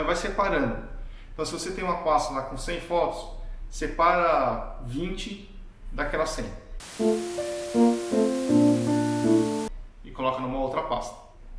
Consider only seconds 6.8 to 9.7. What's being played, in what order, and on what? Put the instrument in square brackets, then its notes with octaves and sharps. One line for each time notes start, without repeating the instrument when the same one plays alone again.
[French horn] A3 [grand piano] F4
[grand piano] D5
[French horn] A#3 [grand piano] F4
[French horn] A3 [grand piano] C4
[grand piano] A#2 [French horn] D4
[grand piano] D4
[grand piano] A3 [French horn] E4